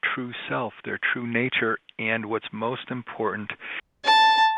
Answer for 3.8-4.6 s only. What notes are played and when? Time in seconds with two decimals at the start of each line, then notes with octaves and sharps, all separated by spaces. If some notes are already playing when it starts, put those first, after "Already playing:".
4.04 A5